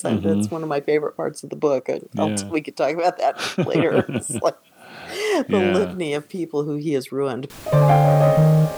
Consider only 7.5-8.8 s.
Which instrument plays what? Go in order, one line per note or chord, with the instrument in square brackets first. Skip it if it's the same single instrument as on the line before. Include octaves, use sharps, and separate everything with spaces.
[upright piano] D#5
[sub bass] D3 [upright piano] C5 D5
[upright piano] G#5
F5 G5
C#5 D#5
C#5 D#5
[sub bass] D#3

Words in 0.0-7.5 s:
and That's one of my favorite parts of the book. and I'll- Yeah. We could talk about that later. It's like the Yeah. litany of people who he has ruined.